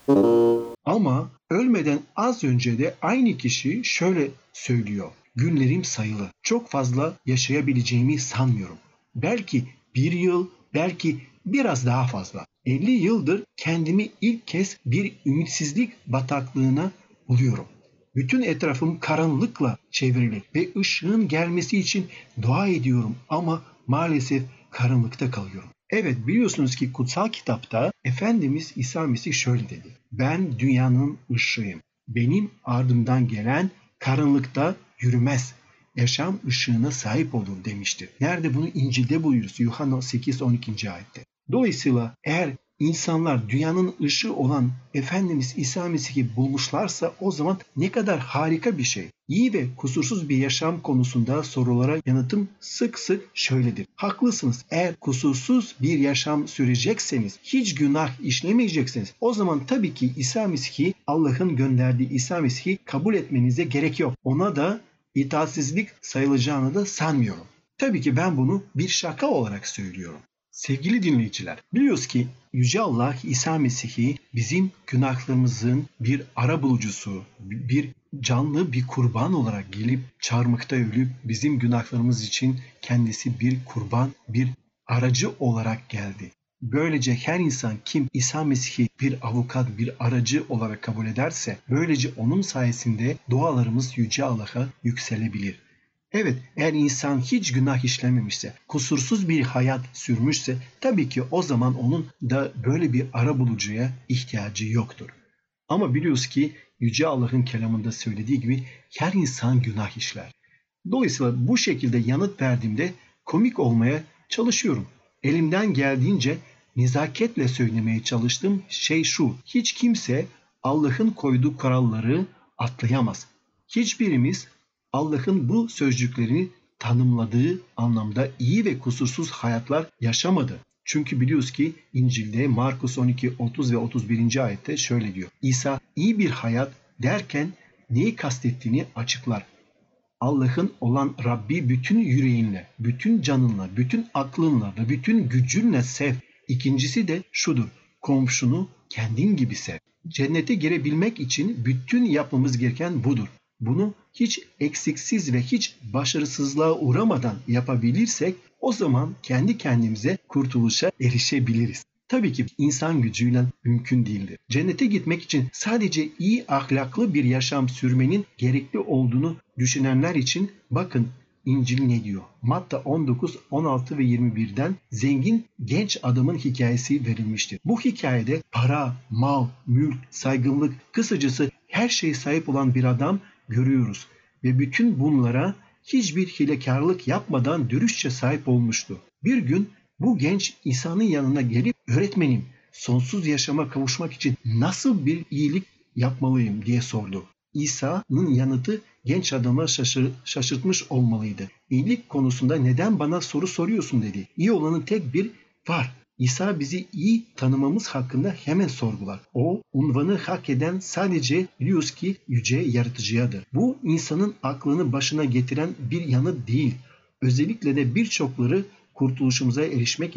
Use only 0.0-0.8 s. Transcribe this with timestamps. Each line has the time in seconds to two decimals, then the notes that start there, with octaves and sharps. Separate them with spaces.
0.08 C#3
0.15 G2
0.23 A#2